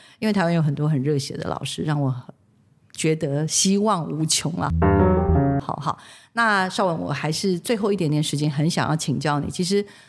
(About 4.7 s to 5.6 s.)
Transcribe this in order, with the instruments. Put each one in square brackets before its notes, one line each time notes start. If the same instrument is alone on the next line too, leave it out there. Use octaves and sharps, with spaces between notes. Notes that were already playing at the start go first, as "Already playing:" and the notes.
Already playing: [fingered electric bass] E2
[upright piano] G2
F#3
G4
[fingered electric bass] E2
[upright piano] C#3